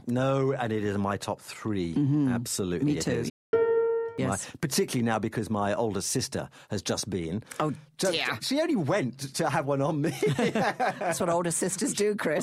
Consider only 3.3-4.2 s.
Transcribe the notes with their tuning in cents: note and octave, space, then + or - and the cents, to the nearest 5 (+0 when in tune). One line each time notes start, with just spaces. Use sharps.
A#4 -30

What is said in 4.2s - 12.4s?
My- yes. particularly now because my older sister has just been. Oh, Just- dear. She only went to have one on me. That's what older sisters do, Chris.